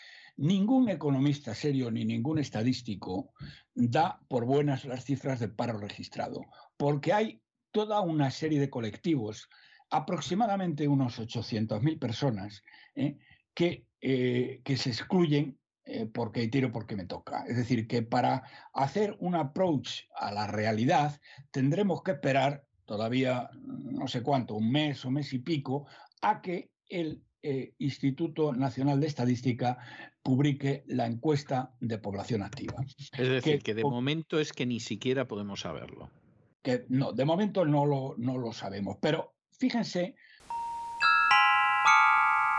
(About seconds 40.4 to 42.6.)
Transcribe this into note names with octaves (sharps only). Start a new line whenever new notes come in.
A#5
E6 F6 G#6 E7
G#5 C6 B6 D7 F7
A5 D6 D#6 F6 C#7 D7